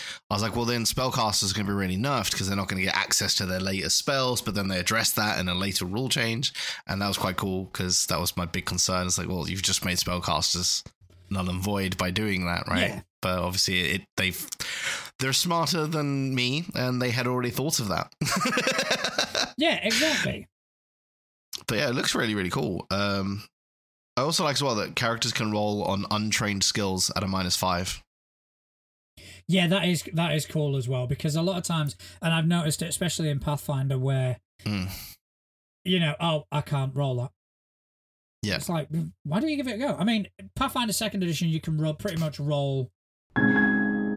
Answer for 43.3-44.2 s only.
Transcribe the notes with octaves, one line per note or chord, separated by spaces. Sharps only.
C#3 G#3 C4 D#4 G#6
G#6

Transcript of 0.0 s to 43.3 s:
I was like, well, then spellcasters are going to be really nerfed because they're not going to get access to their latest spells. But then they addressed that in a later rule change, and that was quite cool because that was my big concern. It's like, well, you've just made spellcasters null and void by doing that, right? Yeah. But obviously, it they've they're smarter than me, and they had already thought of that. Yeah, exactly. but yeah, it looks really really cool. Um, I also like as well that characters can roll on untrained skills at a minus five. Yeah, that is that is cool as well because a lot of times, and I've noticed it especially in Pathfinder, where Mm. you know, oh, I can't roll that. Yeah. It's like, why do you give it a go? I mean, Pathfinder Second Edition, you can roll pretty much roll